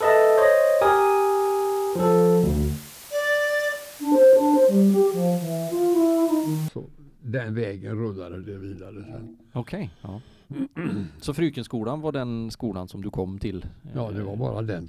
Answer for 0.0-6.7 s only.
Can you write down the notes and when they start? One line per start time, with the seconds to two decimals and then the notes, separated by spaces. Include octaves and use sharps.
0.01 A4 B4 D#5 E5 A5
0.38 C5 C#5 D#5
0.81 G4 A#4 G#5 D#6
1.95 F3 A4
2.43 D2
3.11 D5
4.00 D4
4.13 C5
4.34 D4
4.55 C5
4.68 G3
4.92 G4
5.13 F3
5.40 E3
5.70 F4
5.93 E4
6.28 D#4
6.45 D#3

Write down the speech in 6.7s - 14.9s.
så den vägen rullade det vidare sen. Okej. ja. Så Frykenskolan var den skolan som du kom till? Ja, det var bara den